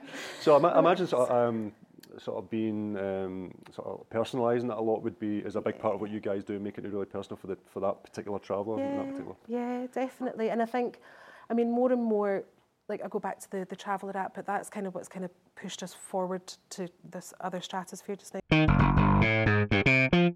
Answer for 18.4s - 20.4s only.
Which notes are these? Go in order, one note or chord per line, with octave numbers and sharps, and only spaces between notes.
D#3
F#1
F#1
G1
A2
G#2
G2
C3
F3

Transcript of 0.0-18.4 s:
so I, imagine sort of, um, sort of being um, sort of personalising that a lot would be is a big part of what you guys do, making it really personal for the for that particular traveller. Yeah, that particular. yeah, definitely. And I think, I mean, more and more. Like I go back to the the traveller app, but that's kind of what's kind of pushed us forward to this other stratosphere just now.